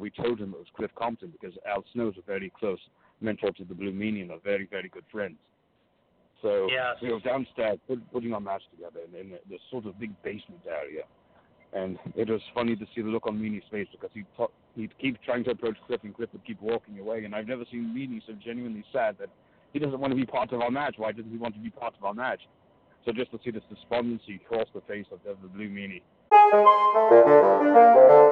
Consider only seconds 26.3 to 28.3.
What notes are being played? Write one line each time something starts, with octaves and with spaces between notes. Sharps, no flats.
G#4
G#3
C6
A3
A#2
D3
G2
D4
A#3
C3
D3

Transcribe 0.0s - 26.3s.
We told him it was Cliff Compton because Al Snow is a very close mentor to the Blue Meanie and are very, very good friends. So Yes. we were downstairs put, putting our match together in, in this sort of big basement area. And it was funny to see the look on Meanie's face because he'd, t- he'd keep trying to approach Cliff and Cliff would keep walking away. And I've never seen Meanie so genuinely sad that he doesn't want to be part of our match. Why doesn't he want to be part of our match? So just to see this despondency cross the face of the, the Blue Meanie.